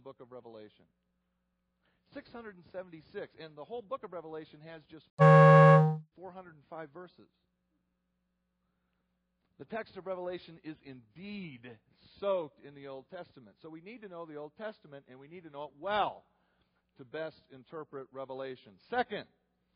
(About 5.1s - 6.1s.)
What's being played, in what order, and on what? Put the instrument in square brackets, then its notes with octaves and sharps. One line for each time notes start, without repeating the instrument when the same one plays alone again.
[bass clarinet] D#3 [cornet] C#5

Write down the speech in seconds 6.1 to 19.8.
405 verses. The text of Revelation is indeed soaked in the Old Testament. So we need to know the Old Testament and we need to know it well to best interpret Revelation. Second,